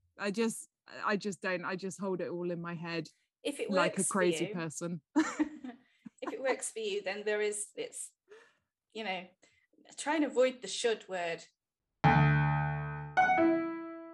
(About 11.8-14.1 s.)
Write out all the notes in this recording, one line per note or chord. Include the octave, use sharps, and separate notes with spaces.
D2
F#5
E4